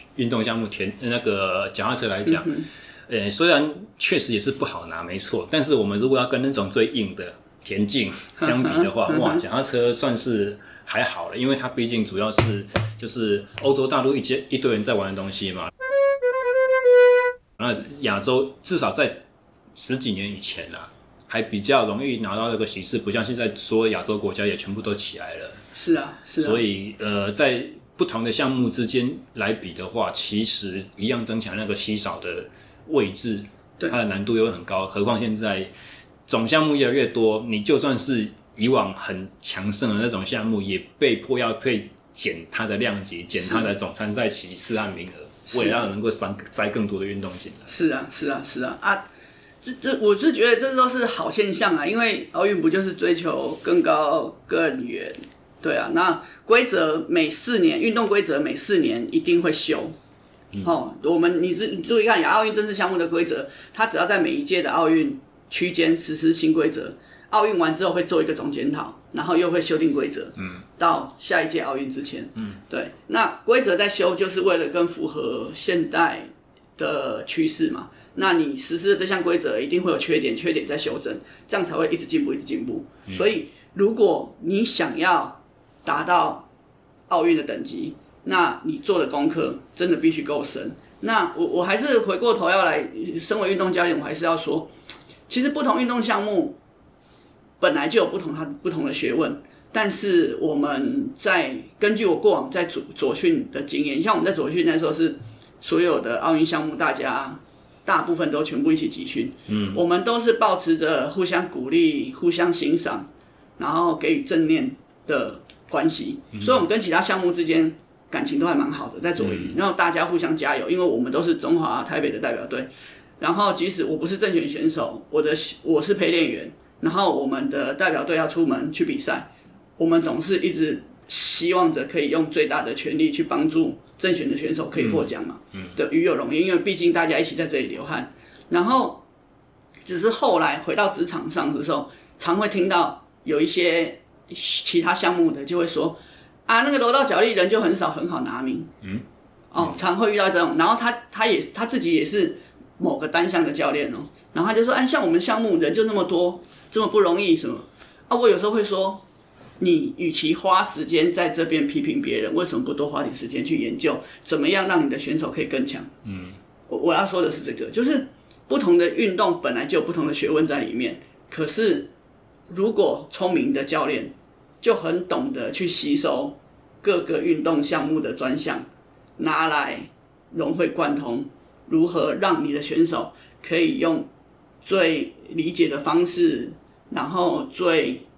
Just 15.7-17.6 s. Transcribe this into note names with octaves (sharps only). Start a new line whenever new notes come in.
C5
C#5
B4
C5
B4
C5
C5
B4